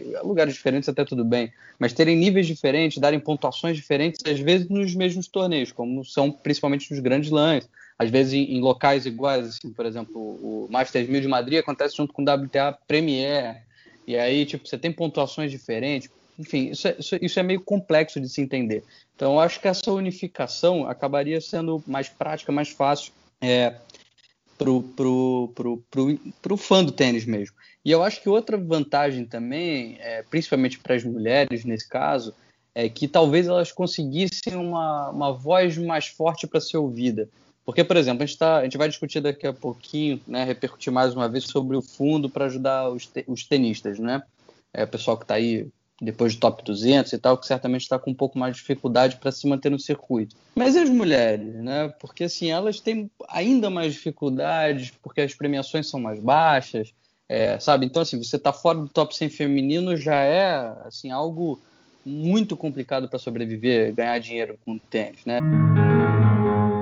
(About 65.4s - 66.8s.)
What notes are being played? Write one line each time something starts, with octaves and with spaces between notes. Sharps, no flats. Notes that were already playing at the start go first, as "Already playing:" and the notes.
Already playing: D#3
A2 A3
G#2 G#3
A#3
A2 A3
G#2 G#3
G#2 G#3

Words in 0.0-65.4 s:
lugares diferentes até tudo bem, mas terem níveis diferentes, darem pontuações diferentes, às vezes nos mesmos torneios, como são principalmente nos grandes lãs, às vezes em, em locais iguais, assim, por exemplo, o Masters 1000 de Madrid acontece junto com o WTA Premier, e aí, tipo, você tem pontuações diferentes. Enfim, isso é, isso, isso é meio complexo de se entender. Então, eu acho que essa unificação acabaria sendo mais prática, mais fácil é, pro, pro, pro, pro, pro fã do tênis mesmo. E eu acho que outra vantagem também, é, principalmente para as mulheres nesse caso, é que talvez elas conseguissem uma, uma voz mais forte para ser ouvida. Porque, por exemplo, a gente, tá, a gente vai discutir daqui a pouquinho, né, repercutir mais uma vez sobre o fundo para ajudar os, te, os, tenistas, né? É, o pessoal que está aí depois do top 200 e tal, que certamente está com um pouco mais de dificuldade para se manter no circuito. Mas e as mulheres, né? Porque assim, elas têm ainda mais dificuldades, porque as premiações são mais baixas, é, sabe? Então, assim, você está fora do top 100 feminino já é assim algo muito complicado para sobreviver, ganhar dinheiro com tênis, né?